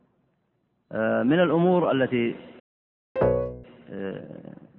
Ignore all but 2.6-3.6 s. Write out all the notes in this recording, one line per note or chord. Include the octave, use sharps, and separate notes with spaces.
C5
B1 B2 F#3 B4 C#5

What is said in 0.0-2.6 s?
آه، من الأمور التي